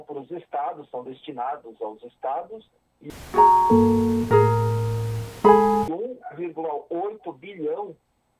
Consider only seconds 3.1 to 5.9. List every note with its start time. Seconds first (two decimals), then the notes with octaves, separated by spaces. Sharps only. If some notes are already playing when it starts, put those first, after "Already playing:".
3.34 F#4 G#4 A#5
3.70 G2 A#3 A4
4.31 A2 G#4 A#4
5.44 G#3 G#4 A4 G#5 B5